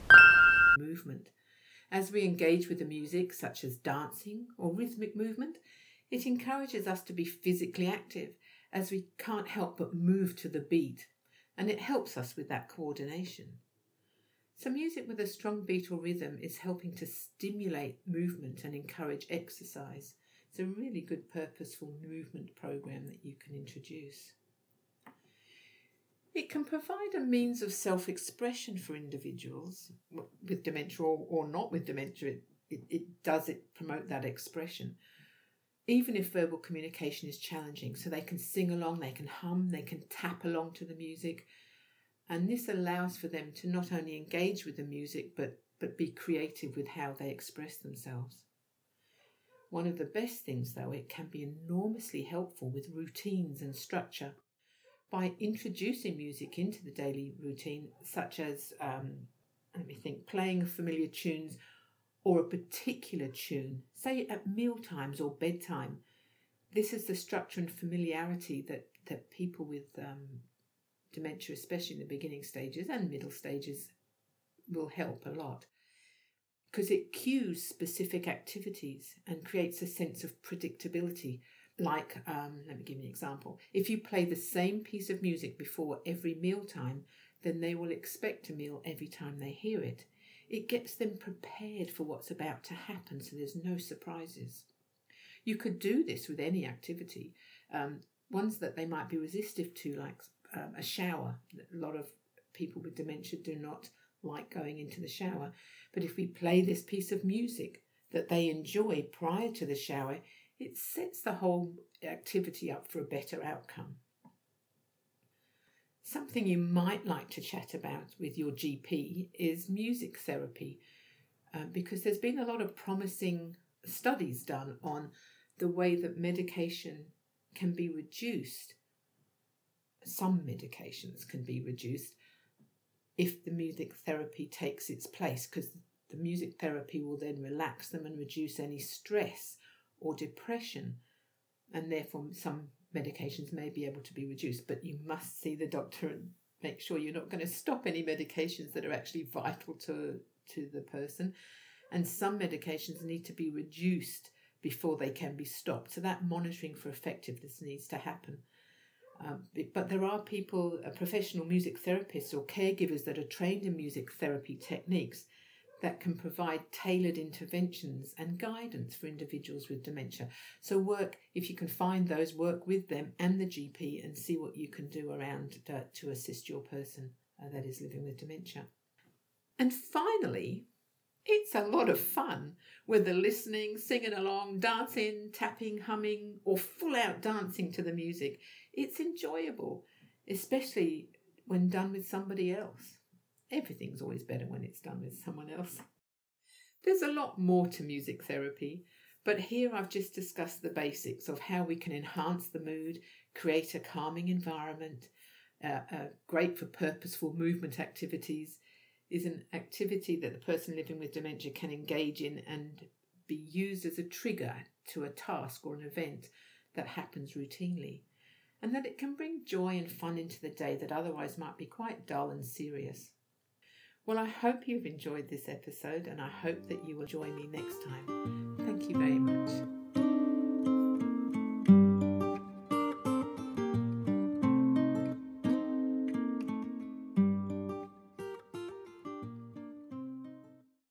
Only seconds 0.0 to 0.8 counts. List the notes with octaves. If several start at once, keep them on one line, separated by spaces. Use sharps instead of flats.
F6 G6 E7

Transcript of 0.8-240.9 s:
movement. As we engage with the music, such as dancing or rhythmic movement, it encourages us to be physically active as we can't help but move to the beat, and it helps us with that coordination. So, music with a strong beat or rhythm is helping to stimulate movement and encourage exercise. It's a really good, purposeful movement program that you can introduce. It can provide a means of self expression for individuals with dementia or, not with dementia. It, it does it promote that expression, even if verbal communication is challenging. So they can sing along, they can hum, they can tap along to the music. And this allows for them to not only engage with the music, but, but be creative with how they express themselves. One of the best things, though, it can be enormously helpful with routines and structure by introducing music into the daily routine, such as, um, let me think, playing familiar tunes or a particular tune, say at meal times or bedtime. This is the structure and familiarity that, that people with um, dementia, especially in the beginning stages and middle stages, will help a lot because it cues specific activities and creates a sense of predictability like, um, let me give you an example. If you play the same piece of music before every mealtime, then they will expect a meal every time they hear it. It gets them prepared for what's about to happen so there's no surprises. You could do this with any activity, um, ones that they might be resistive to, like um, a shower. A lot of people with dementia do not like going into the shower. But if we play this piece of music that they enjoy prior to the shower, it sets the whole activity up for a better outcome. Something you might like to chat about with your GP is music therapy, uh, because there's been a lot of promising studies done on the way that medication can be reduced. Some medications can be reduced if the music therapy takes its place, because the music therapy will then relax them and reduce any stress or depression, and therefore some medications may be able to be reduced. But you must see the doctor and make sure you're not going to stop any medications that are actually vital to, to the person. And some medications need to be reduced before they can be stopped. So that monitoring for effectiveness needs to happen. Um, but there are people, uh, professional music therapists or caregivers that are trained in music therapy techniques that can provide tailored interventions and guidance for individuals with dementia. So, work, if you can find those, work with them and the GP and see what you can do around to, to assist your person uh, that is living with dementia. And finally, it's a lot of fun, whether listening, singing along, dancing, tapping, humming, or full out dancing to the music. It's enjoyable, especially when done with somebody else. Everything's always better when it's done with someone else. There's a lot more to music therapy, but here I've just discussed the basics of how we can enhance the mood, create a calming environment, uh, uh, great for purposeful movement activities, is an activity that the person living with dementia can engage in and be used as a trigger to a task or an event that happens routinely, and that it can bring joy and fun into the day that otherwise might be quite dull and serious. Well, I hope you've enjoyed this episode and I hope that you will join me next time. Thank you very much.